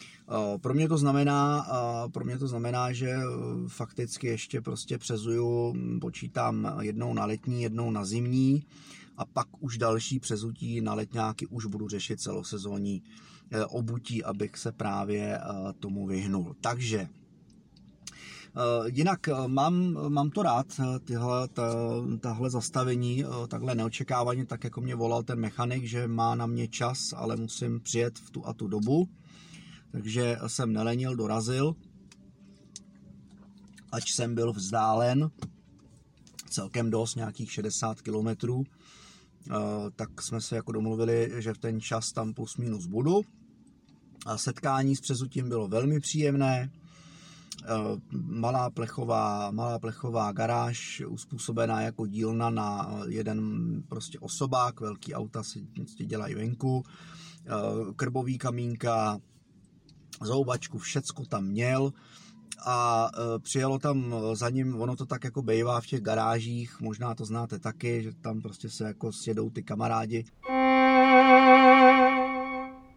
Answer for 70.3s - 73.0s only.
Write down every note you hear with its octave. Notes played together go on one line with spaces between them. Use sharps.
C4 C#6